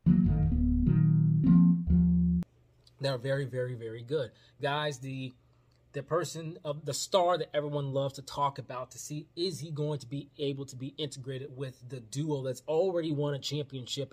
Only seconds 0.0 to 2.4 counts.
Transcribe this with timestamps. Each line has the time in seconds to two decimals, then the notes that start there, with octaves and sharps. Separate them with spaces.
0.06 E3 F#3 A#3
0.24 A1 F2 D#3
0.47 D1 B3
0.86 A#2 D#3 F#3
1.44 F3 A#3 C4
1.87 D#2 F3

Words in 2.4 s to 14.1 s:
they're very, very, very good. Guys, the the person of the star that everyone loves to talk about to see is he going to be able to be integrated with the duo that's already won a championship